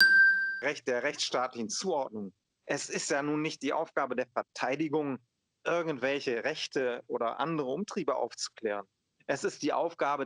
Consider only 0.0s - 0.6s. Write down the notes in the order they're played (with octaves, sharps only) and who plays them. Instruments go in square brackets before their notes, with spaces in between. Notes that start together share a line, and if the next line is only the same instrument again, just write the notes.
[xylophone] G6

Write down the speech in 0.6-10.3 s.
Recht, der rechtsstaatlichen Zuordnung. Es ist ja nun nicht die Aufgabe der Verteidigung, irgendwelche Rechte oder andere Umtriebe aufzuklären. Es ist die Aufgabe